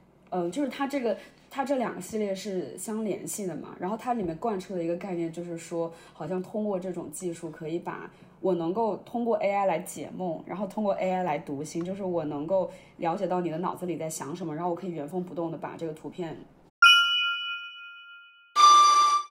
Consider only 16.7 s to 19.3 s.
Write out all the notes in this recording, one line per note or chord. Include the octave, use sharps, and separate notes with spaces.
F6 D#7 F#7
D6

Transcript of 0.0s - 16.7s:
嗯，就是它这个。它这两个系列是相联系的嘛？然后它里面贯彻的一个概念就是说，好像通过这种技术，可以把 我能够通过 AI 来解梦，然后通过 AI 来读心，就是我能够了解到你的脑子里在想什么，然后我可以原封不动的把这个图片